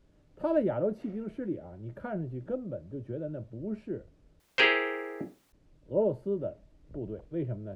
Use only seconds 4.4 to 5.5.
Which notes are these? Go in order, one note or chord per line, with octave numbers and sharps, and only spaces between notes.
E4 G4 G#4 A#4 C5